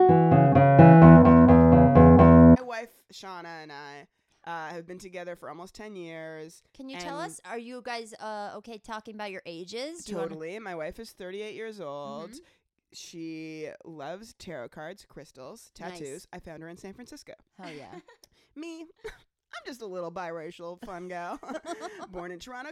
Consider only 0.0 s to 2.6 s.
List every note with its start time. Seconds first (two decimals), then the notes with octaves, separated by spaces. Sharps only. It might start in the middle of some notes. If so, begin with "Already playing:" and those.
Already playing: F#4
0.09 E3
0.31 C#3
0.55 C#3
0.79 E3
1.02 E2
1.25 E2
1.48 E2
1.72 C#3
1.95 E2
2.19 E2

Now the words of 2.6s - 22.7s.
Yeah. wife Shauna and I uh, have been together for almost ten years. Can you tell us? Are you guys uh, okay talking about your ages? Do you wanna- Totally. My wife is 38 years old. Mm-hmm. She loves tarot cards, crystals, tattoos. Nice. I found her in San Francisco. Hell yeah. Me, I'm just a little biracial fun gal. Born in Toronto,